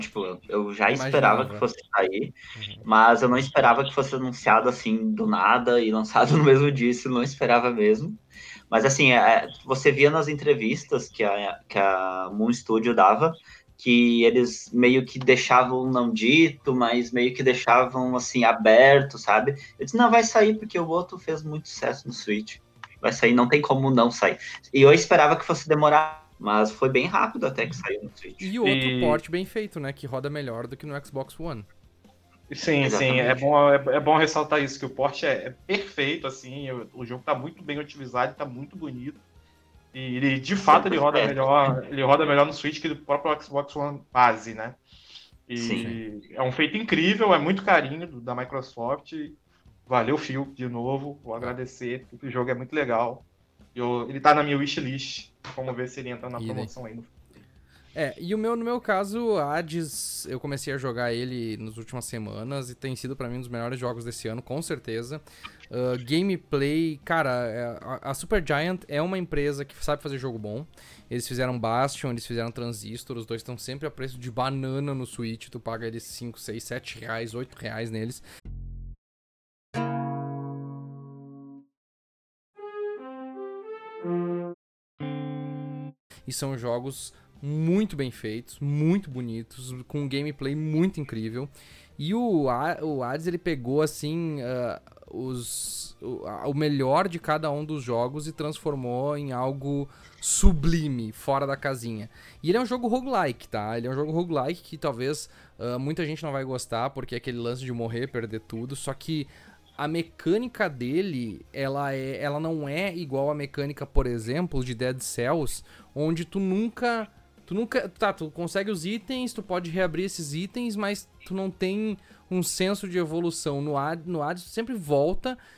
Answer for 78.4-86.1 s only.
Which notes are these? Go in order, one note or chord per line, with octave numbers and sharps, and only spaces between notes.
F1
C#3 A#3 E4
G#4
C4
G4
A4
F3
D3 C4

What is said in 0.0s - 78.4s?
Tipo, eu já esperava Imaginava. que fosse sair. Uhum. Mas eu não esperava que fosse anunciado assim do nada e lançado no mesmo dia. Isso não esperava mesmo. Mas assim, é, você via nas entrevistas que a, que a Moon Studio dava que eles meio que deixavam não dito, mas meio que deixavam assim aberto, sabe? Eu disse, não, vai sair porque o outro fez muito sucesso no Switch. Vai sair, não tem como não sair. E eu esperava que fosse demorar, mas foi bem rápido até que saiu no Switch. E outro e... port bem feito, né? Que roda melhor do que no Xbox One. Sim, Exatamente. sim, é bom, é, é, bom ressaltar isso, que o port é, é perfeito, assim, o, o jogo tá muito bem otimizado, tá muito bonito. E ele, de fato, ele roda melhor, ele roda melhor no Switch que do próprio Xbox One base, né? E Sim. é um feito incrível, é muito carinho da Microsoft. Valeu, Phil, de novo. Vou agradecer. O jogo é muito legal. Eu, ele tá na minha wishlist. Vamos ver se ele entra na promoção aí no é, e o meu, no meu caso, Hades, eu comecei a jogar ele nas últimas semanas e tem sido para mim um dos melhores jogos desse ano, com certeza. Uh, gameplay, cara, é, a, a Supergiant é uma empresa que sabe fazer jogo bom. Eles fizeram Bastion, eles fizeram Transistor, os dois estão sempre a preço de banana no Switch. Tu paga eles 5, 6, 7 reais, 8 reais neles.